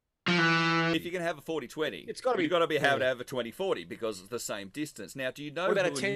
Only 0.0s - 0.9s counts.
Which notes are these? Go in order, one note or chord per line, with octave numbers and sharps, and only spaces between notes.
F3
E3